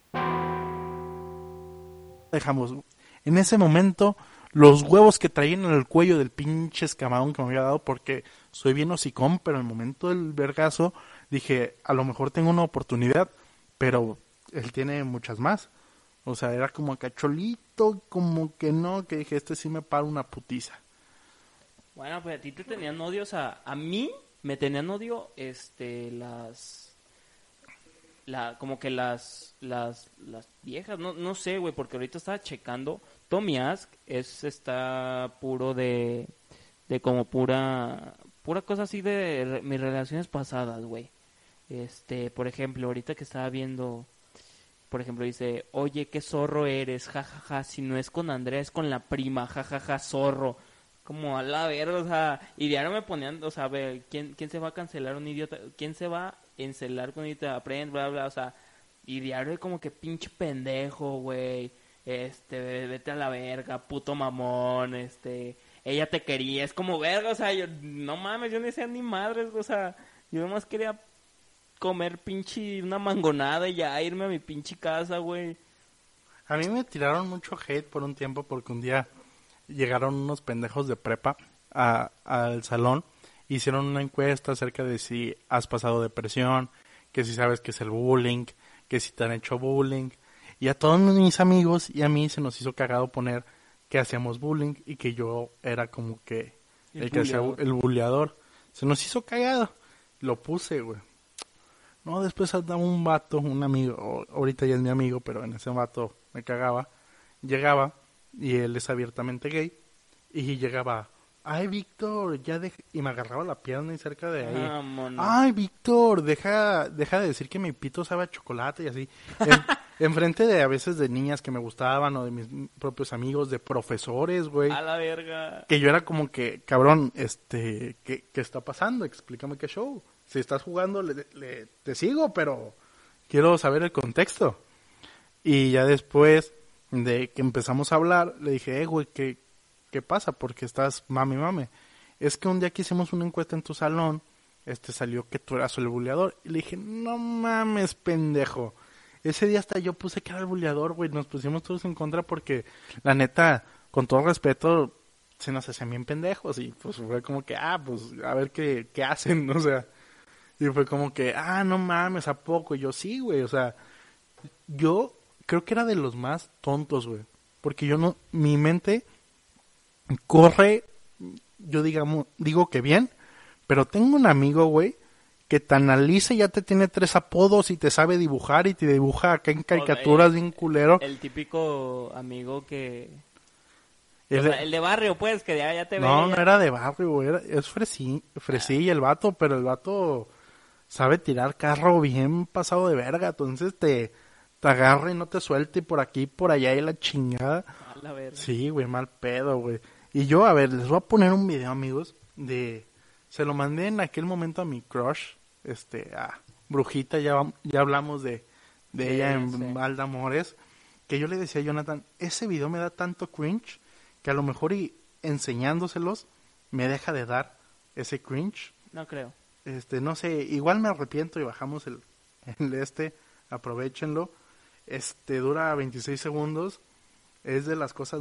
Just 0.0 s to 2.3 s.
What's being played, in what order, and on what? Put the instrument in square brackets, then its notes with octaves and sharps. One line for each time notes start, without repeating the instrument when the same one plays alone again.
[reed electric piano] E2 F#4 C5 G5 B5 D6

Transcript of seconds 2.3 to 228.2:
dejamos. En ese momento, los huevos que traían en el cuello del pinche escamadón que me había dado, porque soy bien hocicón, pero en el momento del vergazo, dije, a lo mejor tengo una oportunidad, pero él tiene muchas más. O sea, era como cacholito, como que no, que dije, este sí me para una putiza. Bueno, pues a ti te tenían odios a, a mí. me tenían odio, este, las, la, como que las, las, las viejas, no, no sé, güey, porque ahorita estaba checando, Tommy Ask es, está puro de, de como pura, pura cosa así de mis relaciones pasadas, güey. Este, por ejemplo, ahorita que estaba viendo, por ejemplo, dice, oye, qué zorro eres, jajaja, si no es con Andrea, es con la prima, jajaja, zorro. Como a la verga, o sea, y diario me ponían, o sea, a ver, ¿quién, quién se va a cancelar un idiota? ¿Quién se va a encelar con un idiota? Aprende, bla, bla, o sea, y diario como que pinche pendejo, güey, este, vete a la verga, puto mamón, este, ella te quería, es como verga, o sea, yo, no mames, yo no decía ni madres, o sea, yo nomás quería comer pinche una mangonada y ya irme a mi pinche casa, güey. A mí me tiraron mucho hate por un tiempo porque un día llegaron unos pendejos de prepa a- al salón, hicieron una encuesta acerca de si has pasado depresión, que si sabes que es el bullying, que si te han hecho bullying. Y a todos mis amigos y a mí se nos hizo cagado poner que hacíamos bullying y que yo era como que el, El que hacía el bulleador. Se nos hizo cagado. Lo puse, güey. No, después andaba un vato, un amigo, ahorita ya es mi amigo, pero en ese vato me cagaba. Llegaba, y él es abiertamente gay, y llegaba, ay Víctor, ya deja, y me agarraba la pierna y cerca de ahí. Ay Víctor, deja, deja de decir que mi pito sabe a chocolate y así. En, enfrente de a veces de niñas que me gustaban, o de mis propios amigos, de profesores, güey A la verga. que yo era como que, cabrón, este, ¿qué, qué está pasando? Explícame qué show. Si estás jugando, le, le- te sigo, pero quiero saber el contexto. Y ya después de que empezamos a hablar, le dije, eh, güey, ¿qué, ¿qué pasa? Porque estás mami, mame. Es que un día que hicimos una encuesta en tu salón, este salió que tú eras el buleador. Y le dije, no mames, pendejo. Ese día hasta yo puse que era el buleador, güey. Nos pusimos todos en contra porque, la neta, con todo respeto, se nos hacían bien pendejos. Y pues fue como que, ah, pues a ver qué, qué hacen, o sea. Y fue como que, ah, no mames, ¿a poco? Y yo sí, güey, o sea, yo creo que era de los más tontos, güey. Porque yo no, mi mente corre, yo digamos, digo que bien, pero tengo un amigo, güey, que te analiza y ya te tiene tres apodos y te sabe dibujar y te dibuja acá en caricaturas bien culero. El típico amigo que... El- o sea, el de barrio, pues, que ya, ya te no, ve. no era de barrio, era- es fresí, fresilla el vato, pero el vato sabe tirar carro bien pasado de verga, entonces te, te agarra y no te suelta y por aquí por allá y la chingada. La. Sí, güey, mal pedo, güey. Y yo, a ver, les voy a poner un video, amigos, de... Se lo mandé en aquel momento a mi crush, este, a Brujita, ya, ya hablamos de, de Sí, ella en sí. Mal de Amores, que yo le decía a Jonathan, ese video me da tanto cringe que a lo mejor y enseñándoselos me deja de dar ese cringe. No creo. Este, no sé, igual me arrepiento y bajamos el, el este, aprovechenlo. Este, dura 26 segundos. Es de las cosas